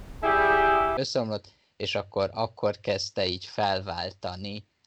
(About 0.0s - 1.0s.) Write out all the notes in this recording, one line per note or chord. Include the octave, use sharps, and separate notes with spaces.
G3 E4 G4 G#4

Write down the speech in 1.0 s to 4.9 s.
összeomlott, és akkor, akkor kezdte így felváltani